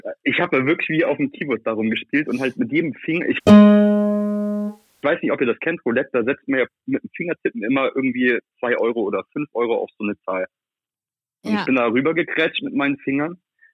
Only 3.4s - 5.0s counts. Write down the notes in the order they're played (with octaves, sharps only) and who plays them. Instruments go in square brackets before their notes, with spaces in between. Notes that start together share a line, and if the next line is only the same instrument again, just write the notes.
[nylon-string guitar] G#3 G#4 D#5